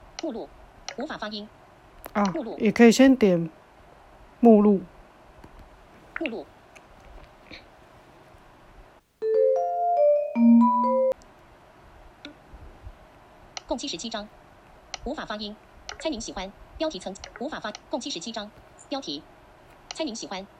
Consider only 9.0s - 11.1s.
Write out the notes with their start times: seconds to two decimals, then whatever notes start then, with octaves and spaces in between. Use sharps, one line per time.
9.22 A4
9.34 C5
9.56 F5
9.97 D5
10.16 D#5
10.35 A#3
10.61 B5
10.84 C5